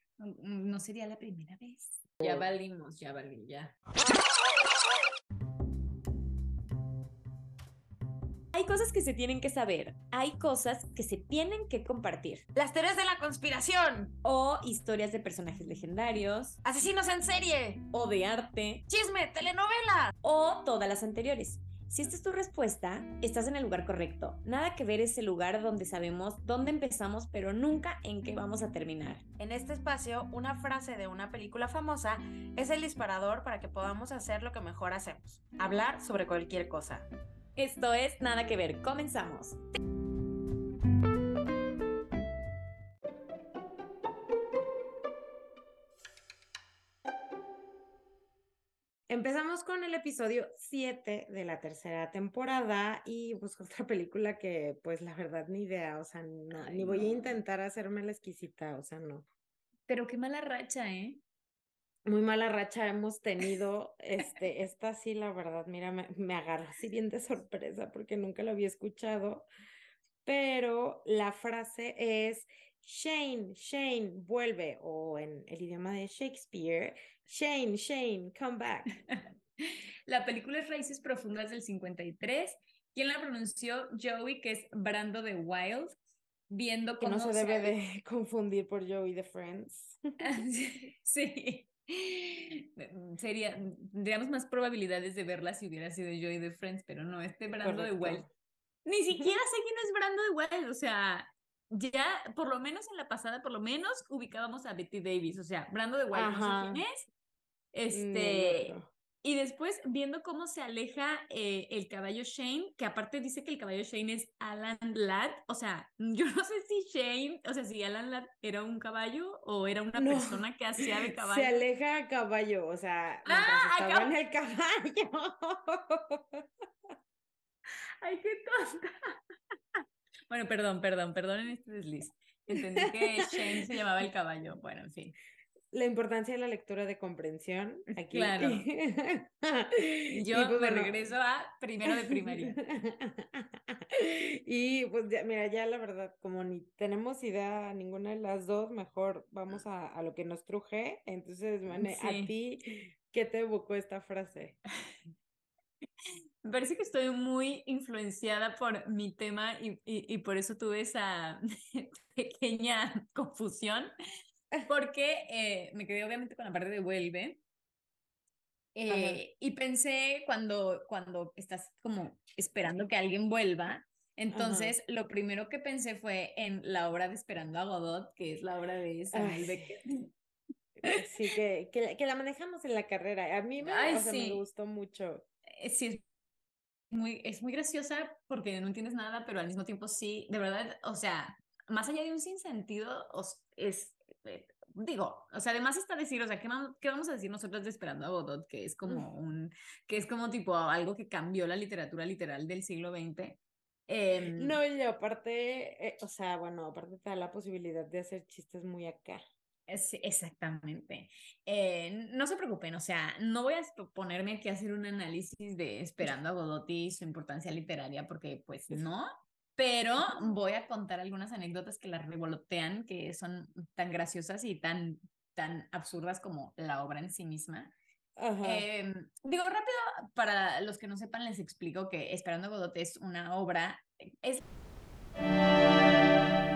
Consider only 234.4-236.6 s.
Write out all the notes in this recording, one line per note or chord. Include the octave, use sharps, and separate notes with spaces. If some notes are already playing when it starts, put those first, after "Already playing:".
D#3 F#3 D4 D5 E5 G5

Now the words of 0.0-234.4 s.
No sería la primera vez. Ya valimos, ya valí, ya. Hay cosas que se tienen que saber, hay cosas que se tienen que compartir. Las teorías de la conspiración. O historias de personajes legendarios. Asesinos en serie. O de arte. Chisme, telenovela. O todas las anteriores. Si esta es tu respuesta, estás en el lugar correcto. Nada que ver ese lugar donde sabemos dónde empezamos, pero nunca en qué vamos a terminar. En este espacio, una frase de una película famosa es el disparador para que podamos hacer lo que mejor hacemos, hablar sobre cualquier cosa. Esto es Nada que ver, comenzamos. Empezamos con el episodio 7 de la tercera temporada y pues otra película que pues la verdad ni idea, o sea, ni voy a intentar hacerme la exquisita, o sea, no. Pero qué mala racha, ¿eh? Muy mala racha hemos tenido, este, esta sí, la verdad, mira, me, me agarra así bien de sorpresa porque nunca lo había escuchado, pero la frase es, Shane, Shane, vuelve, o en el idioma de Shakespeare, Shane, Shane, come back. la película es Raíces Profundas del 53. ¿Quién la pronunció? Joey, que es Brando de Wild, viendo cómo... Que no se debe de confundir por Joey de Friends. sí. Sería, tendríamos más probabilidades de verla si hubiera sido Joey de Friends, pero no, este Brando de Wild. Ni siquiera sé quién es Brando de Wild, o sea, ya, por lo menos en la pasada, por lo menos ubicábamos a Betty Davis, o sea, Brando de Wild, no sé quién es. Este, y después viendo cómo se aleja eh, el caballo Shane, que aparte dice que el caballo Shane es Alan Ladd, o sea, yo no sé si Shane, o sea, si Alan Ladd era un caballo o era una persona que hacía de caballo. Se aleja a caballo, o sea, ah, estaba en el caballo. Ay, qué tonta. Bueno, perdón, perdón, perdón en este desliz. Entendí que Shane se llamaba el caballo. Bueno, en fin. La importancia de la lectura de comprensión aquí. Claro. Yo pues, me regreso a primero de primaria. y pues ya, mira, ya la verdad, como ni tenemos idea ninguna de las dos, mejor vamos a, a lo que nos truje. Entonces, Mane, a ti, ¿qué te evocó esta frase? Me parece que estoy muy influenciada por mi tema y, y, por eso tuve esa pequeña confusión, porque eh, me quedé obviamente con la parte de vuelve. Eh, y pensé cuando, cuando estás como esperando que alguien vuelva, entonces lo primero que pensé fue en la obra de Esperando a Godot, que es la obra de Samuel Beckett. Sí, que, que, la manejamos en la carrera. A mí me, me gustó mucho. Eh, sí, es muy, es muy graciosa porque no entiendes nada, pero al mismo tiempo sí, de verdad, o sea, más allá de un sinsentido, es, eh, digo, o sea, además está decir, o sea, ¿qué, ¿qué, vamos a decir nosotros de Esperando a Godot? Que es como un, que es como tipo algo que cambió la literatura literal del siglo XX. Em, no, y aparte, eh, o sea, bueno, aparte te da la posibilidad de hacer chistes muy acá. Sí, exactamente. Eh, no se preocupen, o sea, no voy a ponerme aquí a hacer un análisis de Esperando a Godotti y su importancia literaria, porque pues no, pero voy a contar algunas anécdotas que la revolotean, que son tan graciosas y tan, tan absurdas como la obra en sí misma. Em, digo rápido, para los que no sepan, les explico que Esperando a Godot es una obra, es